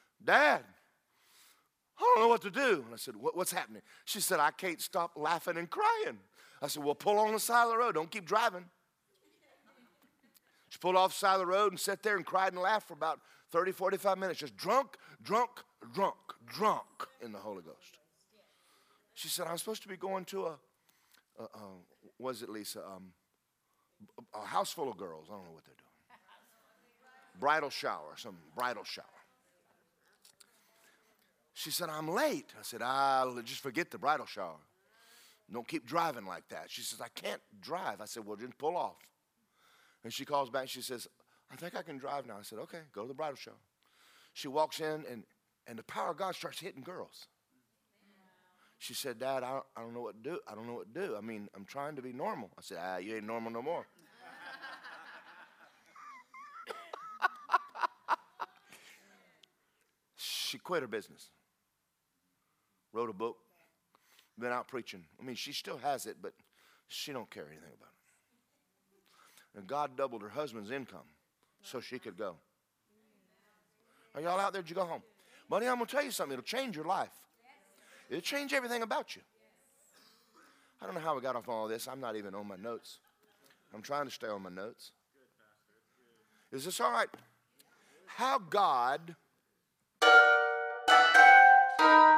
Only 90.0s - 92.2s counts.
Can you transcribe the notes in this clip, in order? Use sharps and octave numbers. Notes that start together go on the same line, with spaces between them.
A#4 D5 F#5 F6
D5 E5 F#5
C5 F#5 G5
D#4 A#4 B5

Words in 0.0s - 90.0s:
Dad, I don't know what to do. And I said, what, What's happening? She said, I can't stop laughing and crying. I said, Well, pull on the side of the road. Don't keep driving. She pulled off the side of the road and sat there and cried and laughed for about 30, 45 minutes, just drunk, drunk, drunk, drunk in the Holy Ghost. She said, I'm supposed to be going to a, a, a was it Lisa? Um, a house full of girls. I don't know what they're doing. Bridal shower, some bridal shower. She said, I'm late. I said, I'll just forget the bridal shower. Don't keep driving like that. She says, I can't drive. I said, Well, just pull off. And she calls back. She says, I think I can drive now. I said, Okay, go to the bridal shower. She walks in, and, and the power of God starts hitting girls. She said, Dad, I don't, I don't know what to do. I don't know what to do. I mean, I'm trying to be normal. I said, Ah, you ain't normal no more. she quit her business wrote a book, been out preaching. I mean, she still has it, but she don't care anything about it. And God doubled her husband's income so she could go. Are y'all out there? Did you go home? Buddy, I'm going to tell you something. It'll change your life. It'll change everything about you. I don't know how we got off all this. I'm not even on my notes. I'm trying to stay on my notes. Is this all right? How God